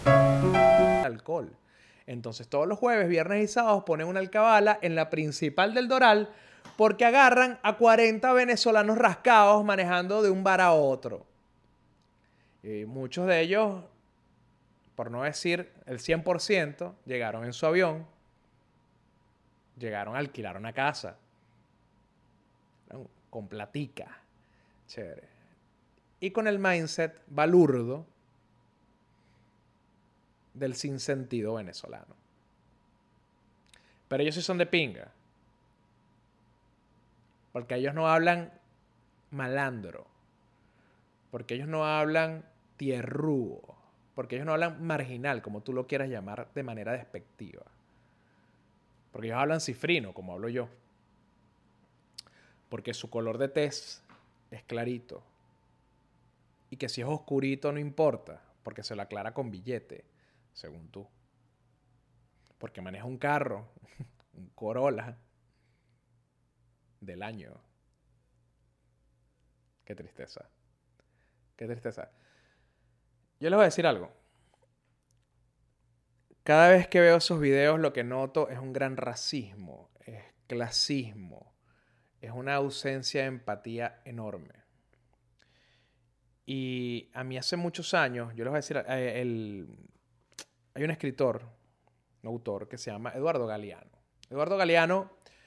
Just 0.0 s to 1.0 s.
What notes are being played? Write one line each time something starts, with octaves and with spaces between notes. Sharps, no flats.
C#3 C#5 E5
F#3
E5 G5
F#3